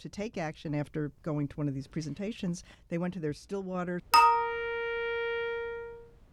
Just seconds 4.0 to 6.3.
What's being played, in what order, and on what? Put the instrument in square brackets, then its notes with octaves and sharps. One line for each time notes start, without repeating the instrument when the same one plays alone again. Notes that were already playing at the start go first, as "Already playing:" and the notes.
[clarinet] A#4 [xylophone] A#5 [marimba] D#6